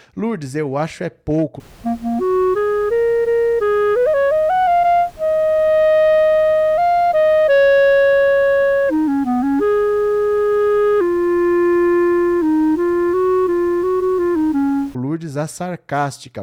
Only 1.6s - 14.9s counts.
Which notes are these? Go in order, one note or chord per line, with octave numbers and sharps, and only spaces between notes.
A#3
A#3
F#4
G#4
A#4
A#4
G#4
B4
D#5
C#5
D#5
F#5
F5
F5
D#5
F5
D#5
C#5
D#4
C#4
B3
C#4
G#4
F4
D#4
F4
F#4
F4
F#4
F#4
F4
D#4
C#4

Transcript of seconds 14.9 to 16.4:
Lourdes, a sarcástica.